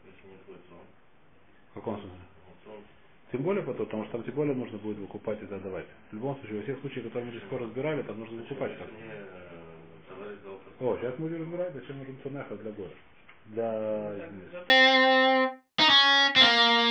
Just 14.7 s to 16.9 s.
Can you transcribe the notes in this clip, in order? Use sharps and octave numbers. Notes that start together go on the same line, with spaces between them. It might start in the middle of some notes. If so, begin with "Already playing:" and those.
Already playing: C4
D#4
C#4
C4
A#3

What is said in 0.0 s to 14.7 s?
Твой сон. В каком смысле? Тем более, потому что там тем более нужно будет выкупать и отдавать. В любом случае, во всех случаях, которые мы пор разбирали, там нужно выкупать как дал О, сейчас мы будем разбирать, зачем нужен цунеха для горя. для...